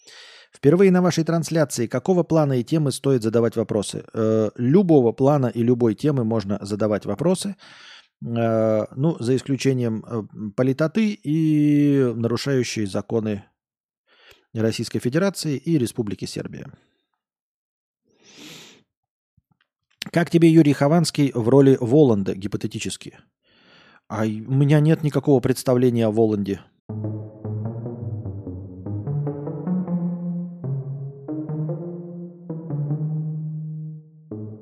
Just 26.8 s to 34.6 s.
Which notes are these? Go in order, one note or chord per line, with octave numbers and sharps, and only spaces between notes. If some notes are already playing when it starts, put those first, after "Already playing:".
A2
A2
A2
A#2
B2
G2
G#2
G2
F#2
G2
F#2
G#2
D3
D3
E3
F#3
F3
C3
C#3
D#3
D#3
F3
E3
D3
D#3
A2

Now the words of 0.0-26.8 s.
Впервые на вашей трансляции какого плана и темы стоит задавать вопросы? Э, любого плана и любой темы можно задавать вопросы. Э, ну, за исключением э, политоты и нарушающие законы Российской Федерации и Республики Сербия. Как тебе Юрий Хованский в роли Воланда, гипотетически? А у меня нет никакого представления о Воланде.